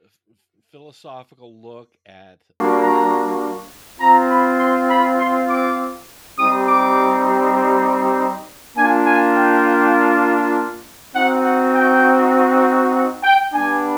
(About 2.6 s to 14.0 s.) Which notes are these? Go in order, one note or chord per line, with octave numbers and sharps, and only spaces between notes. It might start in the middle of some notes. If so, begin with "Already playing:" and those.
Already playing: G3 A#3 D4 F#4
A#5
C4 F4 A#5
B5
C6
B5
C6
D6
G3 C4 D#4 G4 D#6
D6
A#3 D4 F4 G#5
G#5
G5
C4 D#4 F#4 F#5
F#5
G5
F#5
G5
G3 B3 D4 G#5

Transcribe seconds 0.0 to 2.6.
philosophical look at